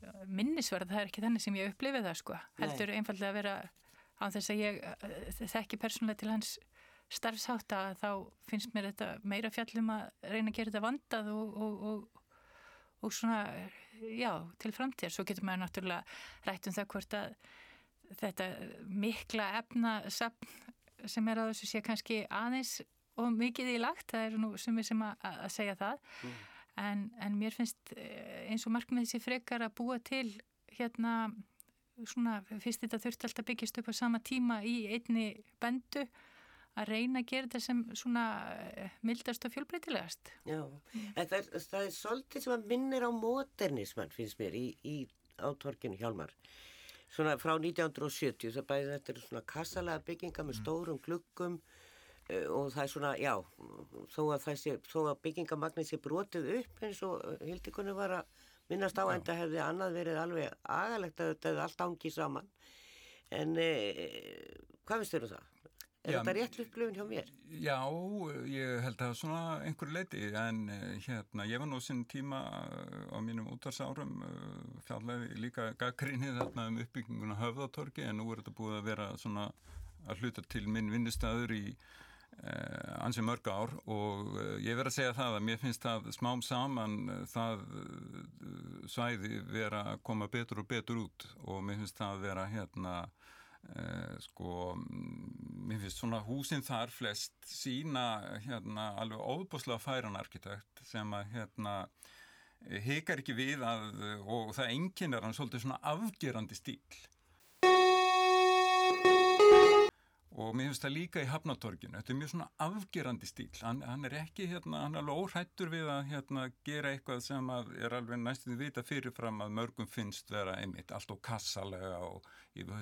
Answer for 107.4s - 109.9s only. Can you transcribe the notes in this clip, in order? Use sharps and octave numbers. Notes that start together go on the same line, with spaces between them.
F#4
F#4
G#4
F#4
G#4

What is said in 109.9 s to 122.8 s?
Og mér finnst það líka í Hafnatorginu, þetta er mjög svona afgerandi stíl, hann, hann er ekki hérna, hann er alveg óhættur við að hérna gera eitthvað sem að er alveg næstuði vita fyrirfram að mörgum finnst vera einmitt allt og kassalega og